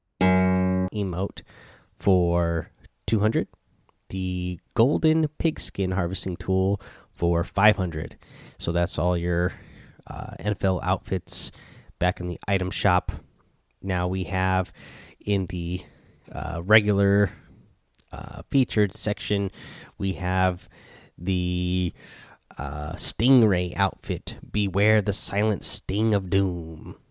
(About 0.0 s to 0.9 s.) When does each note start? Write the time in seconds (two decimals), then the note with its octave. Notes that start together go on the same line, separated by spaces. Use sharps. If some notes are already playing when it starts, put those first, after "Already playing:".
0.21 F#2